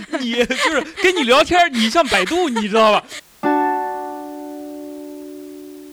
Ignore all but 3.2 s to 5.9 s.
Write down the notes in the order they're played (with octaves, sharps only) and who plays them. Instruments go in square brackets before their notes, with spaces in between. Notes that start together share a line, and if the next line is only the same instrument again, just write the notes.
[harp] D4 F#4 A5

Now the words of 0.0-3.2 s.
你就是跟你聊天，你像百度，你知道吧？